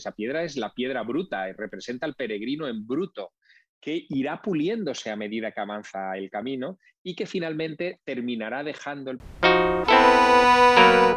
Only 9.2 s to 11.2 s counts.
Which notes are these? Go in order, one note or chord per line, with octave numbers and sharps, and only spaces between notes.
F3 D#4 F#4
B3 C4 E4 A4 B4
F#3 A#3 A#4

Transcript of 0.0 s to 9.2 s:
Esa piedra es la piedra bruta y representa al peregrino en bruto que irá puliéndose a medida que avanza el camino y que finalmente terminará dejando el